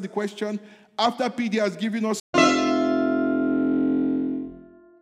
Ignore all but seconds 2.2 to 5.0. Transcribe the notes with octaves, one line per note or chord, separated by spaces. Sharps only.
F1 F4 E5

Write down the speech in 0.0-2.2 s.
the question, after PD has given us